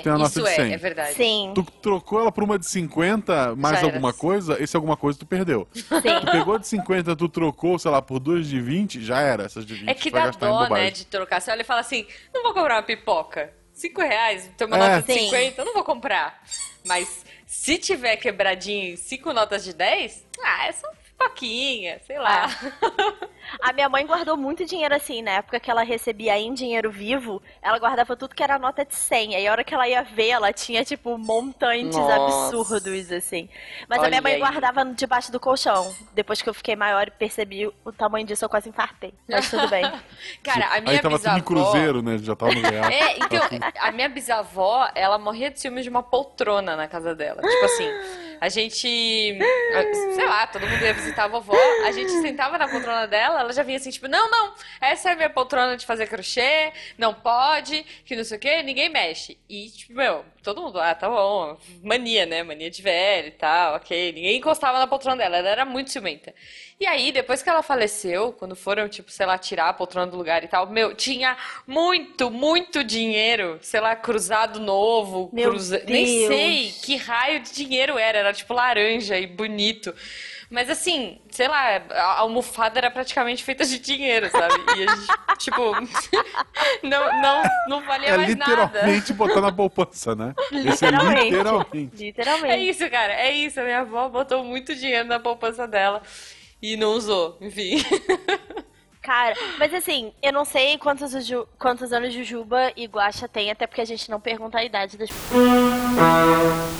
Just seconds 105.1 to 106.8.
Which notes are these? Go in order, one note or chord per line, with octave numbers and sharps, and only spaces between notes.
B3
E3